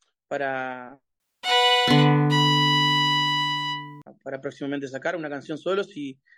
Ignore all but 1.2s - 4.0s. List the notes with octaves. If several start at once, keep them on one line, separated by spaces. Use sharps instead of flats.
B4 F#5
D3 B3
B5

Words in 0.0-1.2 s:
para,